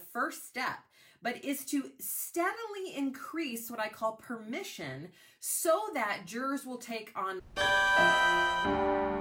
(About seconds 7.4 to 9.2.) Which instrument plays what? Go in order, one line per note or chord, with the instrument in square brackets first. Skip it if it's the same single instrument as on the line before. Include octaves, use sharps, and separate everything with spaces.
[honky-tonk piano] D5 G#6 [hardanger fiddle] G5 B5
[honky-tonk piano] F3 D#5 E5
[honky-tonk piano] D2 [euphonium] G3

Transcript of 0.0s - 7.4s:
first step, but is to steadily increase what I call permission so that jurors will take on